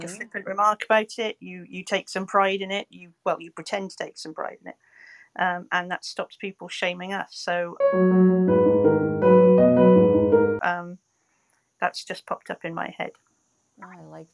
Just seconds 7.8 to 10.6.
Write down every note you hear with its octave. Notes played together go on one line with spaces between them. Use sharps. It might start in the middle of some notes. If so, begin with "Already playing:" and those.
Already playing: C#5
F#3
F#3
F#3
G#2 B4
G#2
D#3 A#4
G#2
F#3 B4
F#3
B2 D#5
F#3 B4
G#2
G#2
G#2 A#4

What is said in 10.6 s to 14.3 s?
um, that's just popped up in my head. I like